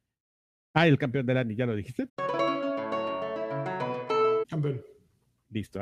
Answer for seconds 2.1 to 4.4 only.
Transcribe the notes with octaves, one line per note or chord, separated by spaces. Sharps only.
F#3 C#5
E4 B4
C#5
C#4
C#4
A2
F#3 C#5
F#2
A3
E4
C#3
F#3
B2 B4
B2
B2 A4
E4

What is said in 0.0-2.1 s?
ah, el campeón del año, ya lo dijiste.